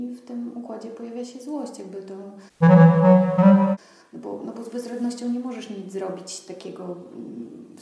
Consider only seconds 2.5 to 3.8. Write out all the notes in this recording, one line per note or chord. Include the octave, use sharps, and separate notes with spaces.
E3
F#3
E3
F#3
F#3
G3